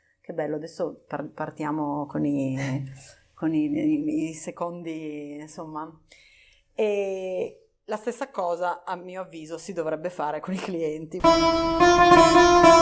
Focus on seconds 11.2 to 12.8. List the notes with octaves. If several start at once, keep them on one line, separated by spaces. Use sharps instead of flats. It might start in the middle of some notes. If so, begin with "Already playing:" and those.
E4
F4
F4
F4
E4
F4
E4